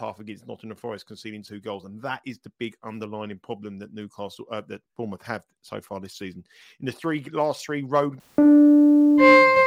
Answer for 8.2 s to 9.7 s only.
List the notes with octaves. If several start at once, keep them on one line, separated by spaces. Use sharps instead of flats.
D4
C5